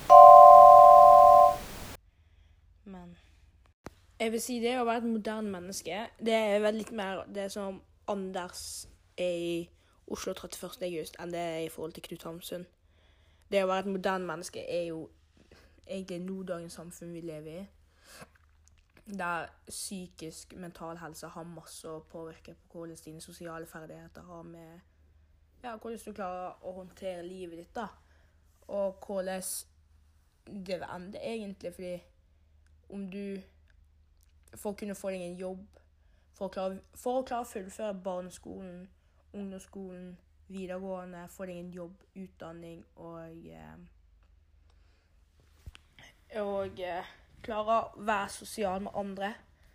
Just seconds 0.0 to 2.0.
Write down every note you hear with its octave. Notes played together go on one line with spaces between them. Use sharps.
D5 F5 F#5 C6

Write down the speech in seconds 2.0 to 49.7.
Men Jeg vil si det å være et moderne menneske, det er vel litt mer det som Anders er i Oslo 31. august, enn det er i forhold til Knut Hamsun. Det å være et moderne menneske er jo egentlig nå dagens samfunn vi lever i. der psykisk mental helse har masse å påvirke på hvordan dine sosiale ferdigheter har med Ja, hvordan du klarer å håndtere livet ditt, da. Og hvordan det vil ende, egentlig, fordi om du For å kunne få deg en jobb, for å klare, for å, klare å fullføre barneskolen, ungdomsskolen, videregående, få deg en jobb, utdanning og eh, Og eh, klare å være sosial med andre,